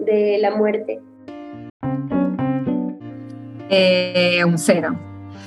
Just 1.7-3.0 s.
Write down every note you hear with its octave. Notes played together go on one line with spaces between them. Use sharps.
C#3 C4
F#3 B3 C#4 D4
C#3 C4
F#3 B3 D4